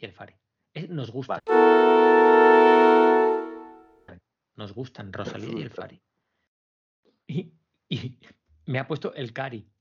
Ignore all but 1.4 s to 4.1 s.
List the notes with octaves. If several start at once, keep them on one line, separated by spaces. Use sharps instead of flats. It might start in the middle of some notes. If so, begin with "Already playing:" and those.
B3 E4 F#4 A4 A#4